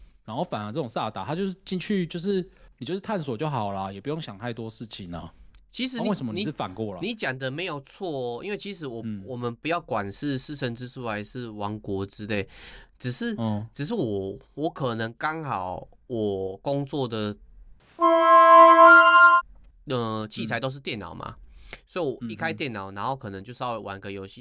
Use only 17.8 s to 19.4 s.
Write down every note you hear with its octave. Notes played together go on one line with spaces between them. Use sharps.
E4 C6
F6